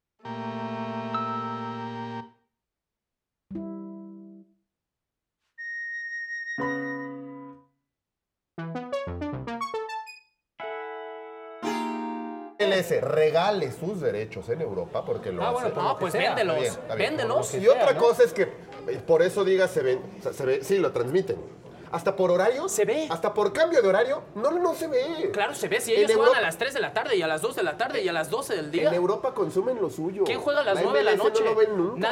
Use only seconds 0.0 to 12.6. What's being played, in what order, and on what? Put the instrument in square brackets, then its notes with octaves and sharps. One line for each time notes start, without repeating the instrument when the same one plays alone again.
[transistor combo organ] A#2 A#3 G4 [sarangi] A3
[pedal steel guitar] E6
[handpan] G3 E4
[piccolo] A#6
[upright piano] C#3 B3 B5
[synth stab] E3
B3
C#5
F2
D4
C2
A#3
C#6
A4
A5
D#7
[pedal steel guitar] E4 F#5 [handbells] A4 E5 G#5
[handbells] A#3 A#5 [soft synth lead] D#4 [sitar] F4 G4 G#4